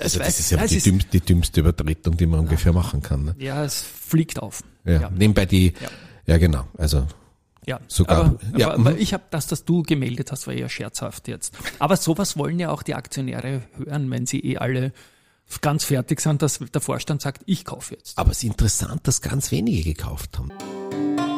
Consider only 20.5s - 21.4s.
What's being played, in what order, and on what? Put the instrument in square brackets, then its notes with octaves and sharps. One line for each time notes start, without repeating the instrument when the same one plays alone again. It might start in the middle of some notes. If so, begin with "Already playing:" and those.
Already playing: [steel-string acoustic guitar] G3 [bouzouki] G4
[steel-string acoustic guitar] F2
D3
[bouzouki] F4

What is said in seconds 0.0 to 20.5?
Also das ist ja, die, dümmste, die dümmste Übertretung, die man ja. ungefähr machen kann. Ne? Ja, es fliegt auf. Ja, ja. nebenbei die, ja. genau, also ja, sogar. Aber, ja. aber, aber mhm. ich habe das, das du gemeldet hast, war eher scherzhaft jetzt. Aber sowas wollen ja auch die Aktionäre hören, wenn sie eh alle ganz fertig sind, dass der Vorstand sagt, ich kaufe jetzt. Aber es ist interessant, dass ganz wenige gekauft haben.